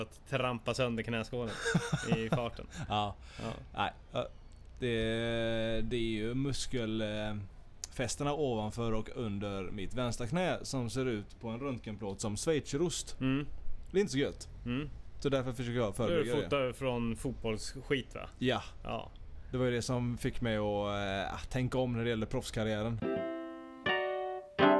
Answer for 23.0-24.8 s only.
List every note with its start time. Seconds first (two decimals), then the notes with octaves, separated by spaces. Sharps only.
23.02 C4 E4 G4
23.16 C4
23.86 F#4 D5 D#5 F#5 A#5
24.59 G3 C4 D4 G4 G#4 E5